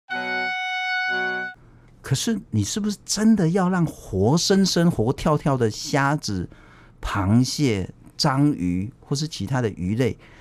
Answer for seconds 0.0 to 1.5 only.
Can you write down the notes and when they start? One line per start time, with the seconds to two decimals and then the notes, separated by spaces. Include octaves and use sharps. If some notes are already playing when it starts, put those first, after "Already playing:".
0.11 B2 F#3 F#5
1.08 B2 F#3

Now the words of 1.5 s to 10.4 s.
可是你是不是真的要让活生生活跳跳的虾子、螃蟹、章鱼或是其他的鱼类，